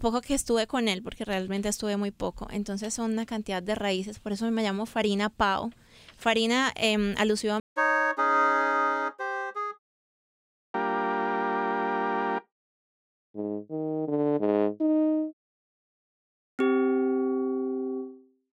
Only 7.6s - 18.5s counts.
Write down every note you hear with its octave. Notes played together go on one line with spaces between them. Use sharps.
D#4 C#5
C#4 D#4 G#4
G4 C5
G#4
G3 A#3 D4 F4 G4 A#4
G#2
D#3
D3
G#2
D#4
C4 G4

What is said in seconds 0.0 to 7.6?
poco que estuve con él, porque realmente estuve muy poco. Entonces son una cantidad de raíces, por eso me llamo Farina Pao. Farina, eh, a